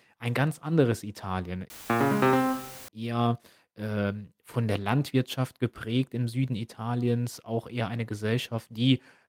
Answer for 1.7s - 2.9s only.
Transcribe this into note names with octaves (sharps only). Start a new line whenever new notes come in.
A#2
C#3
G#3
C3
C4